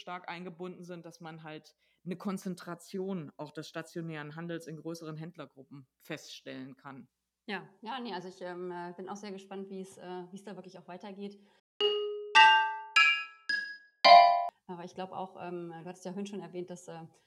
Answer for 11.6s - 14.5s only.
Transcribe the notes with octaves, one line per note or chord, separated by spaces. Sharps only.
G#4
A5 D6 G6 A#6 B6 F7
E6 G#6 D7 D#7 F7
G#6
D5 E5 F5 G5 B5 C6